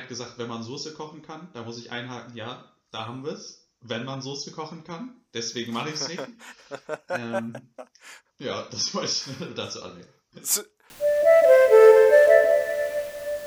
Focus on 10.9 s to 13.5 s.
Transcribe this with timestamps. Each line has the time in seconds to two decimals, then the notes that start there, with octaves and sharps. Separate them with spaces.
11.01 D5
11.24 E5
11.43 D5
11.47 C5
11.70 A4
11.94 C5
12.10 D5
12.29 E5
12.45 D5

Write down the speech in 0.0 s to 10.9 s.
hat gesagt, wenn man Soße kochen kann, da muss ich einhaken, ja, da haben wir es. Wenn man Soße kochen kann, deswegen mache ich es nicht. ähm, ja, das wollte ich dazu anmerken. Es,